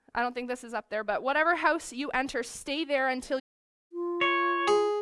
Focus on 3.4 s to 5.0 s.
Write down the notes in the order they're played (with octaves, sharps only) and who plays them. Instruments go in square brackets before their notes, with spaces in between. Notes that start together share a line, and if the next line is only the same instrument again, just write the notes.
[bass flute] F4
[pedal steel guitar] C#5
[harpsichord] G#4